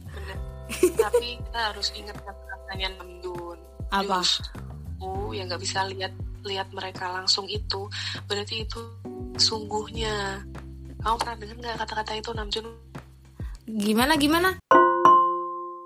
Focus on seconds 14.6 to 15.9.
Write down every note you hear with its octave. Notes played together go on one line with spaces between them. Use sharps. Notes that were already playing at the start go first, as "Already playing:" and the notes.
F4 C5 C6
C6